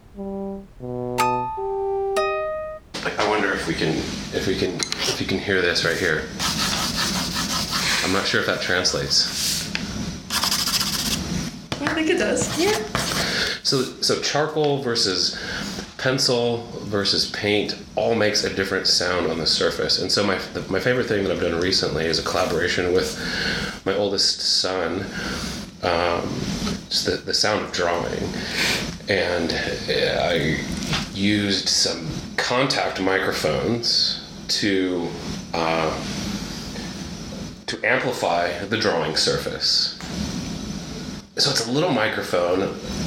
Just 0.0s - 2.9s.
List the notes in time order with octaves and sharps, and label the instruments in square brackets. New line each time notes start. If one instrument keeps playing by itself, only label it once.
[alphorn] G3
B2
[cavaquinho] A5 D#6
[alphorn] G4
[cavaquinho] D#5